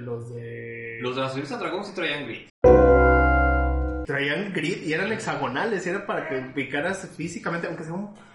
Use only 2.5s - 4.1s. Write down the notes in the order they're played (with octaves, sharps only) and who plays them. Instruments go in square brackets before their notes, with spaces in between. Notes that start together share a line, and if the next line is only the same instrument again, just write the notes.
[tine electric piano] C2 D#4 C5 [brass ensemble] C#4 F5 [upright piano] F#4 B4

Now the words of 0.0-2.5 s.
Los de... Los de las Civilizas Dragón sí traían grid.